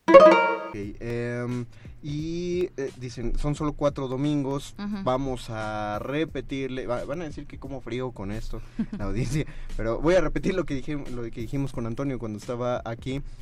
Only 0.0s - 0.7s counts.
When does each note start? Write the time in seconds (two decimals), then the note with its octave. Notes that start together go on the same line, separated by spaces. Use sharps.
0.08 E4
0.14 C#5
0.20 D#5
0.26 E4
0.31 A#4